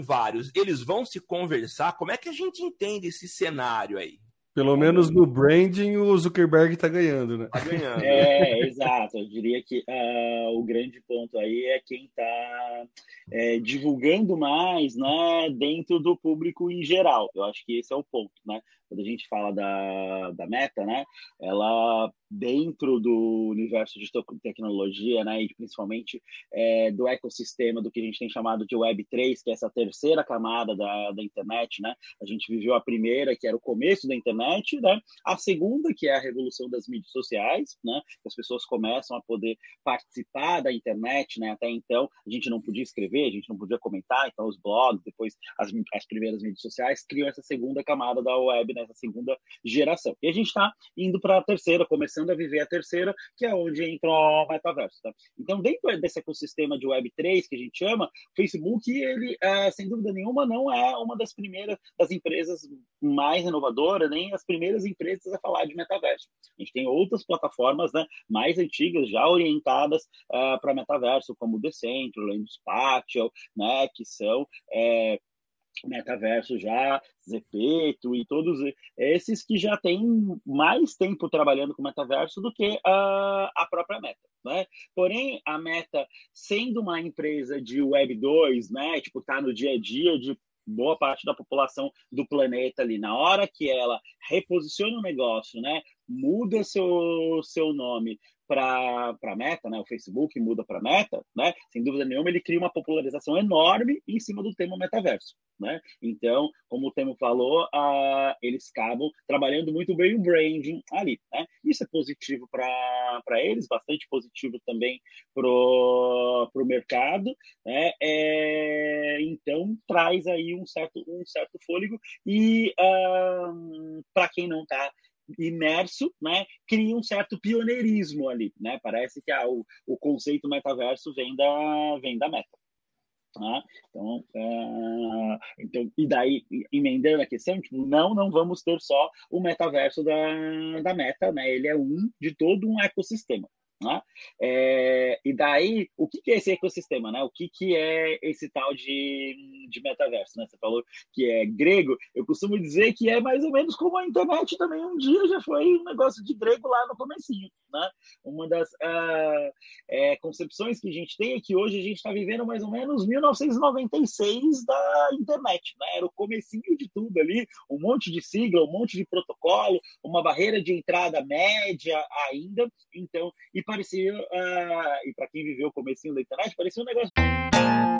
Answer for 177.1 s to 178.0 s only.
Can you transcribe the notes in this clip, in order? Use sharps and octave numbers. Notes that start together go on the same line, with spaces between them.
E2 C4 B6
A#2 F3 G#3 A#3 G#5 A5